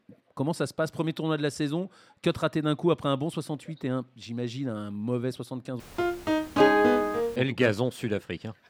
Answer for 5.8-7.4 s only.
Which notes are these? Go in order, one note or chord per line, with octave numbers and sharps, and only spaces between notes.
F4
D#4
G#3 C#4 D#4 G#4
B3
A#3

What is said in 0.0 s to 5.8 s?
comment ça se passe Premier tournoi de la saison, cut raté d'un coup après un bon 68 et un, j'imagine, un mauvais 75.